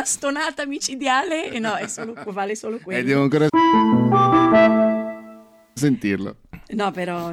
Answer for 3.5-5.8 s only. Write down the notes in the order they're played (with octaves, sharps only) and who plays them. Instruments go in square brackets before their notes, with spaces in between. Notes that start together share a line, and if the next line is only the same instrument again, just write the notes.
[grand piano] E4 [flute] B5
[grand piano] A3
B2
[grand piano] G4 [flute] D6
[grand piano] E4 [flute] D6
[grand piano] A3 [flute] E5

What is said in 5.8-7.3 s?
sentirlo. No, però